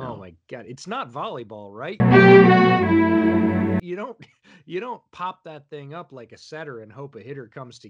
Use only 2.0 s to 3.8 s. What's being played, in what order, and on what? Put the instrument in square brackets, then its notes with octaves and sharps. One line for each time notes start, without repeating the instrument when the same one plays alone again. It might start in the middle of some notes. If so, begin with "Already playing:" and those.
Already playing: [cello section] B2 F#3 A3
G4
F#4
G2 F#3 A3 E4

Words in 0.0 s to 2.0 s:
oh my god, it's not volleyball, right?